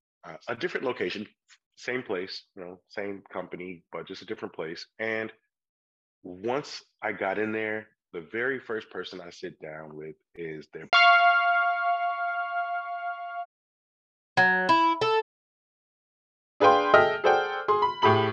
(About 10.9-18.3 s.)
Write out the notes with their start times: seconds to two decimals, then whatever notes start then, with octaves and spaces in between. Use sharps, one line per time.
10.93 F5 C#6 F6
14.37 F#3
14.69 E4
15.01 A4
16.60 D4 G#4 B4 F5 G5 C6
16.94 G#4 A4 D#5 E5 G5 F6
17.24 G#4 A4 C5 D5 F#5 G5
17.68 G#4 C6
17.82 B5
18.02 A2 G4 G#4 B5 F#7